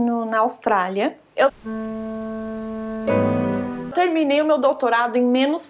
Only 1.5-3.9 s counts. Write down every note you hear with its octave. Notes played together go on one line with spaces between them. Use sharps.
A3
D#2 G#2 E3 G3 B3 D#4 B4 C#5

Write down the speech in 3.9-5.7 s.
terminei o meu doutorado em menos